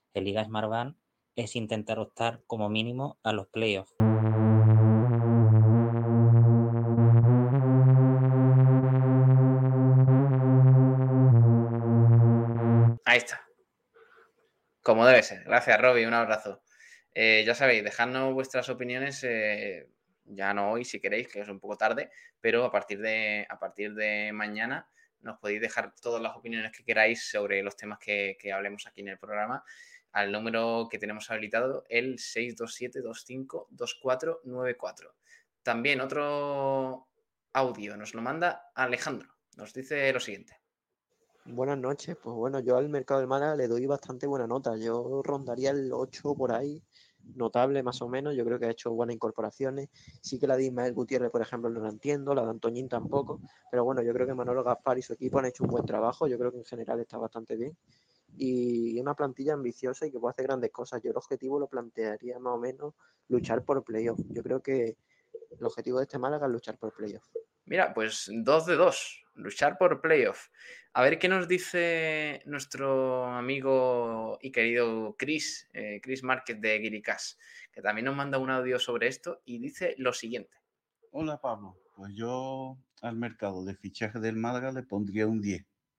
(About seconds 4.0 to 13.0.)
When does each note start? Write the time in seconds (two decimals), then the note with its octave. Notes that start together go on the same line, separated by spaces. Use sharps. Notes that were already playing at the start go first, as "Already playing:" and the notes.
Already playing: A2
5.03 B2
5.11 A#2
5.42 A2
5.73 A#2
6.97 A#2
7.23 A#2
7.28 B2
7.53 C#3
7.59 C3
8.83 C3
10.07 C3
10.19 C#3
10.31 C3
11.31 A#2
12.55 A#2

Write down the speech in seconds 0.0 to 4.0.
en Liga Smartbank es intentar optar como mínimo a los playoffs.